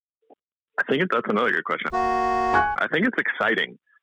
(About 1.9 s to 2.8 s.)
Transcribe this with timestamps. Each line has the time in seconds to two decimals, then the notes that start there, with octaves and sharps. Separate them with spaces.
1.93 A#3 F#4
2.53 G#5 C#6 F#6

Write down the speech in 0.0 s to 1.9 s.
I think that's another good question.